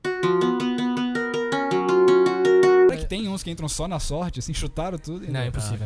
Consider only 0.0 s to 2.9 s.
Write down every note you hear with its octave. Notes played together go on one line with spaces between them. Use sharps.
F#4
F3
B3
B3
B3
B3
A#4
A#4
C#4
F#3
F4
C#4
F#4
A#4
F#4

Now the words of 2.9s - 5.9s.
Será que tem uns que entram só na sorte, assim, chutaram tudo? e Não, é Ah, impossível.